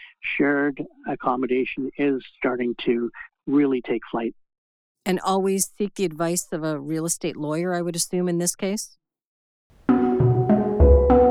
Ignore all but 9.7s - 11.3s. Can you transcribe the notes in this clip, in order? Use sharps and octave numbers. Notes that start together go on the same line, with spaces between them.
B3 F#4
F#4
B2
F#4
G#3
G#4
C#2 B4
B3 B4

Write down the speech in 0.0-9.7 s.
shared accommodation is starting to really take flight. And always seek the advice of a real estate lawyer, I would assume, in this case?